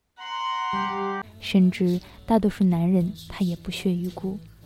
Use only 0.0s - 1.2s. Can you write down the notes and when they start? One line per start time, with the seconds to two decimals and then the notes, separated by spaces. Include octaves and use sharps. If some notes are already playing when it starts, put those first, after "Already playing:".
0.19 F#5 A#5 C6
0.73 G3 G4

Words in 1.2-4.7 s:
甚至大多数男人他也不屑一顾。